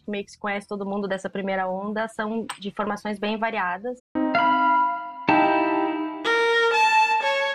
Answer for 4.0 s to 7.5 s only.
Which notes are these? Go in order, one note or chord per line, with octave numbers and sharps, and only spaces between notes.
C4 D#4
F5 B5 F6
D#4 E4 G4 F5 G5 A5
A#4
A5
C#5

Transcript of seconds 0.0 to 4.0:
que meio que se conhece todo mundo dessa primeira onda, são de formações bem variadas,